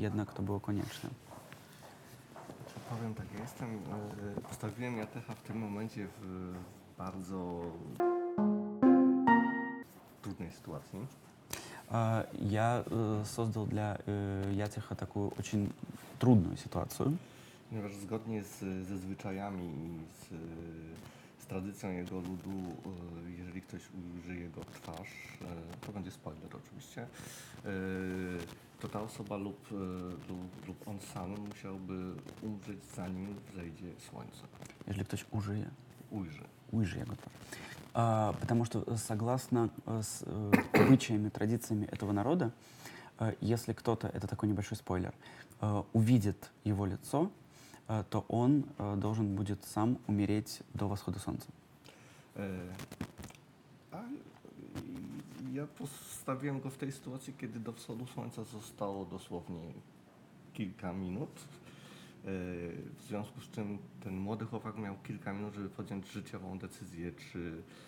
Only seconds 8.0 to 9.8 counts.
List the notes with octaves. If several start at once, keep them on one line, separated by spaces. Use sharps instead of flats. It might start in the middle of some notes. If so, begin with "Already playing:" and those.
Already playing: F4
G#3
C4 F4
A#3 A#5